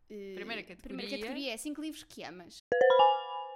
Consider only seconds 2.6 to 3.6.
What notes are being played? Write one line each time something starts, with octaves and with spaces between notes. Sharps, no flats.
B4
C5
B5
G#5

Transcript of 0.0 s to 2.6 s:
uh, Primeira categoria. primeira categoria é 5 livros que amas.